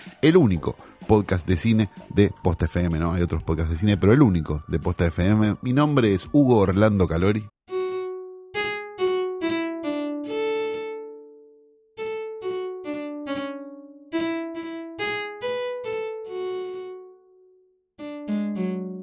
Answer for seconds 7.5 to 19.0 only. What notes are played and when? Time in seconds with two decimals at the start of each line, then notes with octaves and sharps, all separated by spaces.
7.70 F#4
8.55 G#4
8.99 F#4
9.42 E4
9.84 D4
10.27 A4
11.98 A4
12.42 F#4
12.85 D4
13.27 C#4
14.13 E4
14.55 E4
14.99 G#4
15.42 B4
15.85 A4
16.28 F#4
17.99 D4
18.28 G#3
18.56 F#3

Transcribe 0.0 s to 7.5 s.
el único podcast de cine de Posta FM, ¿no? Hay otros podcasts de cine, pero el único de Posta FM. Mi nombre es Hugo Orlando Calori.